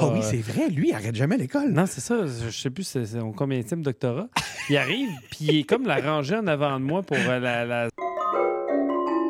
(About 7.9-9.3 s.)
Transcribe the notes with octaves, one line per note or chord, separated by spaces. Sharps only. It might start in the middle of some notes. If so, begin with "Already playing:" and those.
F#4 F5
D#5 C6 D#6
F4 G#4 A#4 B4 C#5 G5
C#4 G4 D5 E5 F#5
F4 C6
E4 F4 G#5 A5 C6